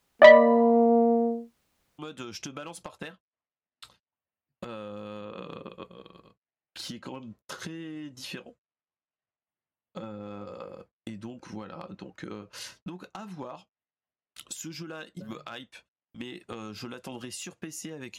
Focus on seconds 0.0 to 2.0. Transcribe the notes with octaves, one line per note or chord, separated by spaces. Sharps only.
A#3 D5 D#5 B5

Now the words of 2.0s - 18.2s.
mode je te balance par terre. qui est quand même très différent. Euh, et donc voilà, donc, euh, donc à voir. Ce jeu-là, il me hype. Mais je l'attendrai sur PC avec